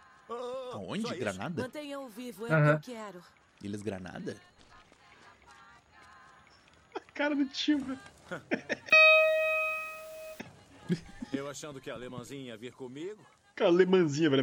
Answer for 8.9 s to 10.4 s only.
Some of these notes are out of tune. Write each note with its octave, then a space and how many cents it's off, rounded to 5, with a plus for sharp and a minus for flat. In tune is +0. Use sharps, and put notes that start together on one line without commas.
D#5 +25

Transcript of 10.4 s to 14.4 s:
Eu achando que a alemãzinha ia vir comigo. Cara, alemãzinha, velho.